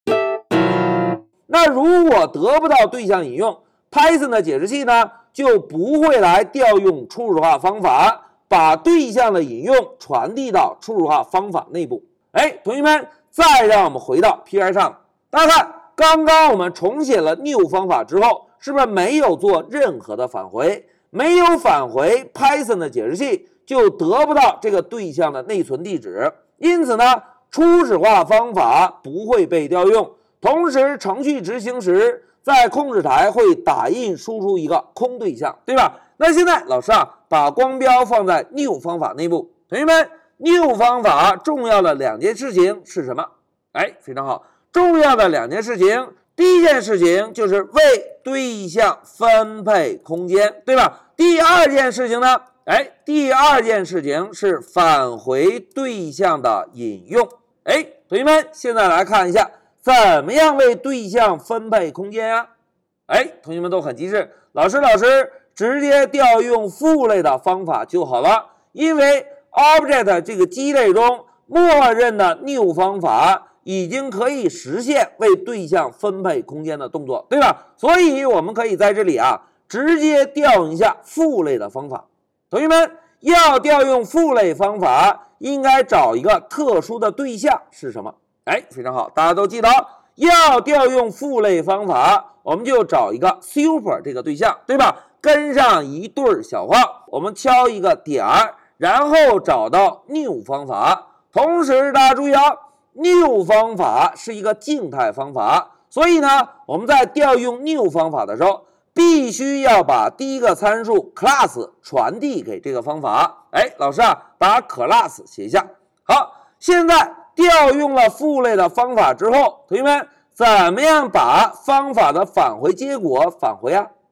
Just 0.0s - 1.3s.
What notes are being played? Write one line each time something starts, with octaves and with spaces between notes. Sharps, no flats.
G4 A4 D5 E5
B2 D#3 F3 F#3 E4 F4